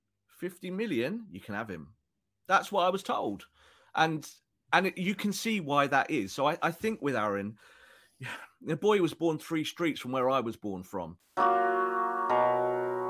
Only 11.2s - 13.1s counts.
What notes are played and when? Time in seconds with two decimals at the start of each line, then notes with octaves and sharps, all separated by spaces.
11.37 F#3 A#3 F4 F#4
12.29 B2 A#4